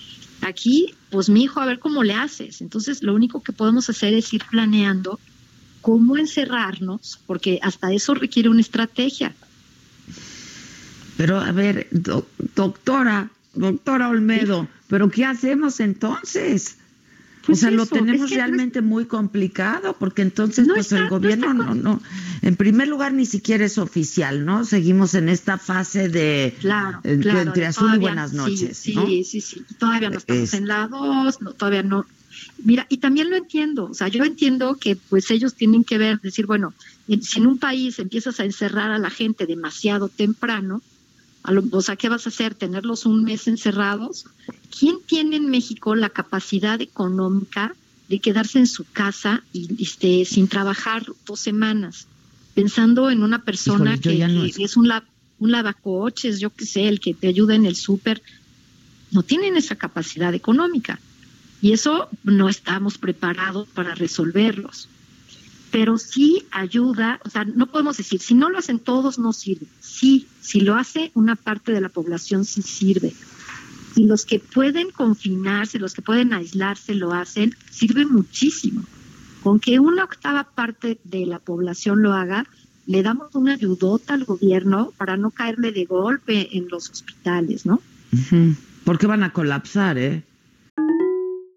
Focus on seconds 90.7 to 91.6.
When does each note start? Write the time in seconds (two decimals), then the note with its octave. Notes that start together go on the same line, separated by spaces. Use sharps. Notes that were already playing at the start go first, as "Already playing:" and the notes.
90.78 D#4
90.89 E4
91.00 F#4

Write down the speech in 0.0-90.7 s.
Aquí, pues mi hijo, a ver cómo le haces. Entonces, lo único que podemos hacer es ir planeando cómo encerrarnos, porque hasta eso requiere una estrategia. Pero, a ver, doctora, doctora Olmedo, ¿pero qué hacemos entonces? O pues sea, lo tenemos realmente muy complicado porque entonces pues el gobierno no, no, en primer lugar ni siquiera es oficial, ¿no? Seguimos en esta fase de claro, entre azul y buenas noches. Sí, sí, sí, todavía no estamos en la dos, no, todavía no. Mira, y también lo entiendo, o sea, yo entiendo que pues ellos tienen que ver, decir, bueno, si en un país empiezas a encerrar a la gente demasiado temprano, o sea, ¿qué vas a hacer? ¿Tenerlos un mes encerrados? ¿Quién tiene en México la capacidad económica de quedarse en su casa y este, sin trabajar dos semanas? Pensando en una persona que, es... un, un lavacoches, yo qué sé, el que te ayuda en el súper, no tienen esa capacidad económica. Y eso no estamos preparados para resolverlos pero sí ayuda, o sea, no podemos decir, si no lo hacen todos, no sirve. Sí, si lo hace una parte de la población, sí sirve. Y los que pueden confinarse, los que pueden aislarse, lo hacen, sirve muchísimo. Con que una octava parte de la población lo haga, le damos una ayudota al gobierno para no caerle de golpe en los hospitales, ¿no? Porque van a colapsar, ¿eh?